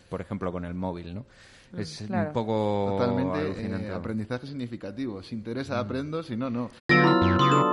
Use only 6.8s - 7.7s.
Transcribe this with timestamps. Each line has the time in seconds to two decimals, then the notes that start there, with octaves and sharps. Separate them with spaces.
6.89 D3 F#3 B3 F4 E6 A6 A#6 D7
7.04 E4 B5 F6
7.22 F#2
7.39 C#3 C6 D#6
7.52 D4 A4 E7